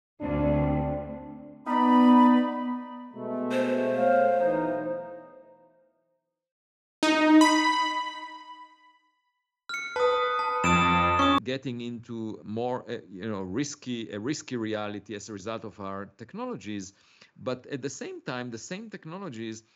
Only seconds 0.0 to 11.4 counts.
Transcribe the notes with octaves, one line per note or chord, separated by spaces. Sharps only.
D2 C4 D4
B3 D#4 D5 B5
B2 G#3 A3
C5
A3 C#5 F5
B1 E3 D#4
D#4
B5
F6 C#7
B4 A5 D#6
A5
F2 D#6 D7 E7
C#4 C#6 D#6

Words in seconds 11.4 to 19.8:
getting into more, uh, you know, risky a risky reality as a result of our technologies. But at the same time, the same technologies